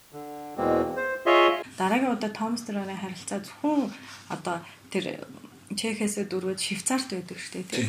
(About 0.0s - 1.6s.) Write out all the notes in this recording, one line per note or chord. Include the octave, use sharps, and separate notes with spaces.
D3
E2 B2 G#3 A#3 C4
C5
F4 G#4 C#5 D#5 E5 C6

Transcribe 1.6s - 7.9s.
Дараагийн удаа Томс дээр харилцаа зөвхөн одоо тэр Чехээс дөрвөд Швейцарт байдаг шүү дээ.